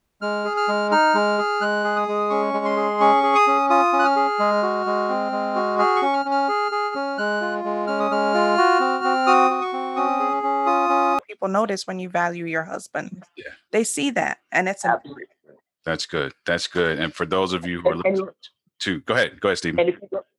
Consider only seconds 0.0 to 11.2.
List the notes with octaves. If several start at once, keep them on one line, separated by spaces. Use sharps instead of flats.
G#3 F6
G#4
F6
G#3
D#4 F6
G#3
G#4
G#3 F#6
G#4
D#6
G#3
C#4 C#6
G#3
C6
G#4
C#4 C#6
G#4
D#6
C#4
F4 D#6
C#4
F#6
F6
G#4
G#3
F#4
G#3
C4
G#3
F#4
G#4 F6
C#6
C#4
F6
C#4
F6
G#4
G#4
C#4
G#3 F#6
F4
G#3
C#4 F6
D#6
G#3 F6
F4
F#4
C4
C4
F#4 D#6
F#4
C#6
C4
C#4 D#6
G#4
C#4
F4 D#6
C#4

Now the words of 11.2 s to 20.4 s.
people notice when you value your husband. Yeah. They see that. And it's Absolutely. That's good. That's good. And for those of you who are And- and- listening to, go ahead. Go ahead, Stephen. And if you don't,